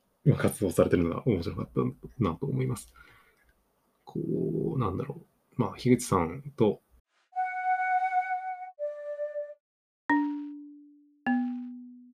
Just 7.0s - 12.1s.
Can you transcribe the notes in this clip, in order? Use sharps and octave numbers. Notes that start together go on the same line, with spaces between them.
F#5
D5
D4
B3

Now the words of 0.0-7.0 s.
う、活動されてるのが面白かったなと思います。こう、なんだろう。まあ、樋口さんと、